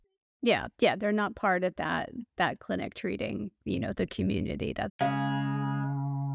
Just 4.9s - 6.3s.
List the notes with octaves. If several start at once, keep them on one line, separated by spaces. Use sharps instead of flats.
C#3 G#3 F5